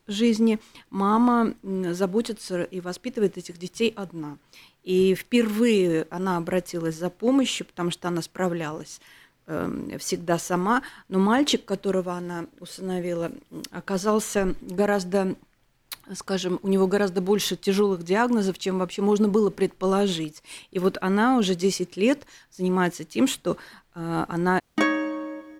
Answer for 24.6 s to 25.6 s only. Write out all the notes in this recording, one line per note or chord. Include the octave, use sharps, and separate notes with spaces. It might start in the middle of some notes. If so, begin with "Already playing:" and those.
D#4 C#5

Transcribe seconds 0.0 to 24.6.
жизни мама заботится и воспитывает этих детей одна. И впервые она обратилась за помощью, потому что она справлялась эм, всегда сама, но мальчик, которого она усыновила, оказался гораздо скажем, у него гораздо больше тяжелых диагнозов, чем вообще можно было предположить. И вот она уже 10 лет занимается тем, что э, она